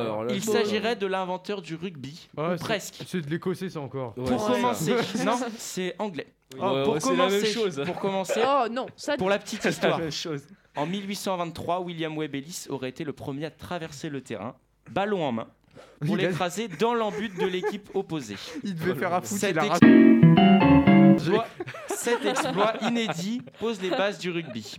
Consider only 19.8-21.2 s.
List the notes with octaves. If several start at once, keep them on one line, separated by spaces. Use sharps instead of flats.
A#3 C#4 D#4 E4 F#4
E3
F#3 G3 F5 F#5
E2 D3 C#4 F#4 C5 A5
D3 G3 E4 C#5 F5